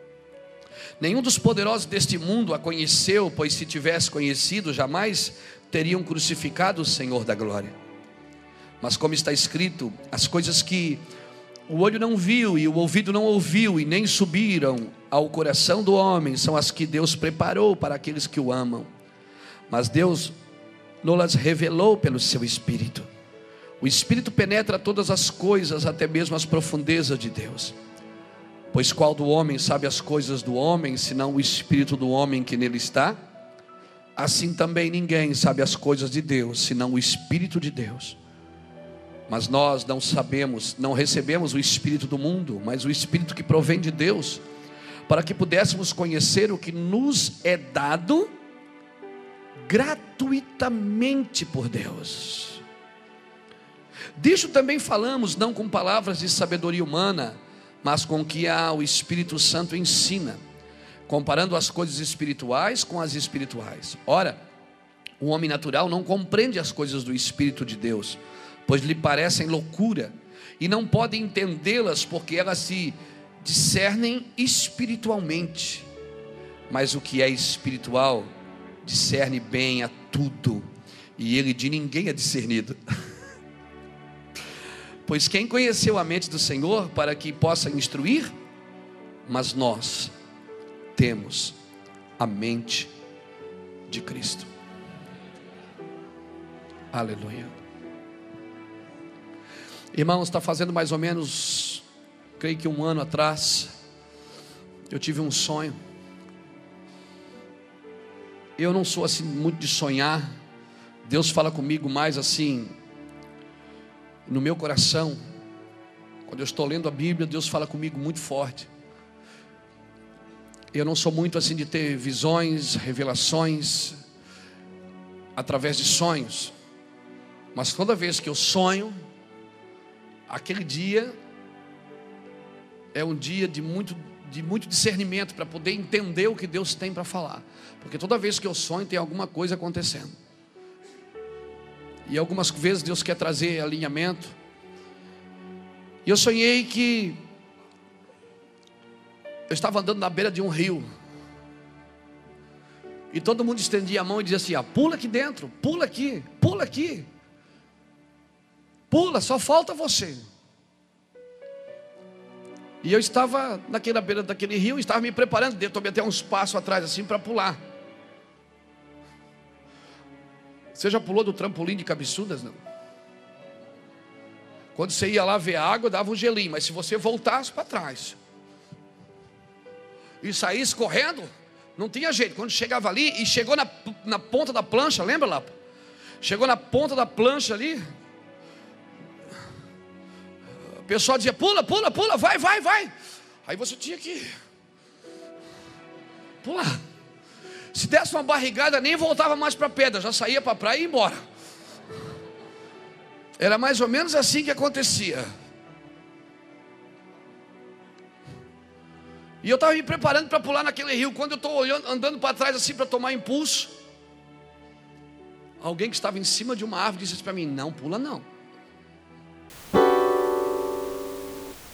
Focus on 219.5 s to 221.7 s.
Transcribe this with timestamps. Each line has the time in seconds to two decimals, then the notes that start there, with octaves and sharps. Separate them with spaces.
219.74 C#4 D4 F#4 G4 A4 B4